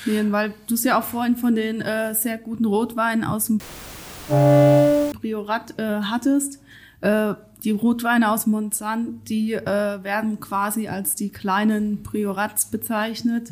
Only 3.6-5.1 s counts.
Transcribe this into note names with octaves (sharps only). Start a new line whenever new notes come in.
C#3 D4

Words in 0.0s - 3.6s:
Nee, weil du es ja auch vorhin von den äh, sehr guten Rotweinen aus dem